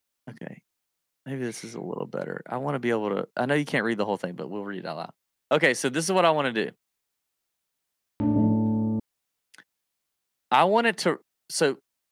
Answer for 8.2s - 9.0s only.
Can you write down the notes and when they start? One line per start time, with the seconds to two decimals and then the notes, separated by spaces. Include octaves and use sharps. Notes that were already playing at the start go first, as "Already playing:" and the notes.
Already playing: A2 D4
8.36 A2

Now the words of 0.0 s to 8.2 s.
Okay. Maybe this is a little better. I want to be able to I know you can't read the whole thing, but we'll read it out loud. Okay, so this is what I want to do.